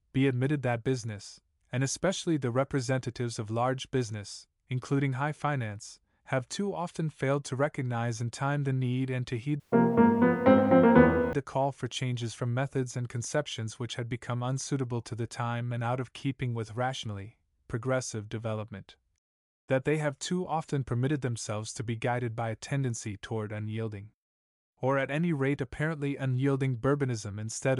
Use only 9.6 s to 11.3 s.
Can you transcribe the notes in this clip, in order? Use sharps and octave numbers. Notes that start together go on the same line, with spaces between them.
C3 F3 A#3
G#2 A#3
F3 B3
G#2 C4
C4
F3 C4
A#3
E2 B3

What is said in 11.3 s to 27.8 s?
the call for changes from methods and conceptions which had become unsuitable to the time and out of keeping with rationally progressive development. That they have too often permitted themselves to be guided by a tendency toward unyielding, or at any rate apparently unyielding Bourbonism instead